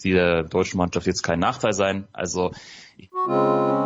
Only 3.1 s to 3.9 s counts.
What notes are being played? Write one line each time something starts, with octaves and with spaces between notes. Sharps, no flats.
F#4
C#3 G#3 C4 F4
C#4